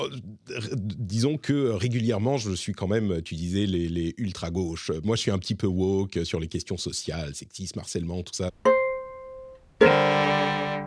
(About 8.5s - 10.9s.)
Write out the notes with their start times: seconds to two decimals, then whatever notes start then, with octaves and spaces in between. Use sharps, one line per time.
8.65 C5
9.81 D3 G3 A#4 C5